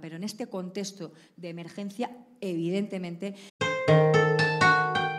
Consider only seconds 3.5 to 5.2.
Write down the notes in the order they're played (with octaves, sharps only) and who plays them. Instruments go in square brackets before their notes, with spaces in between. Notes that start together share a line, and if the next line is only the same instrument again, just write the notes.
[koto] C5
D#3
A4
A5
F#4
G5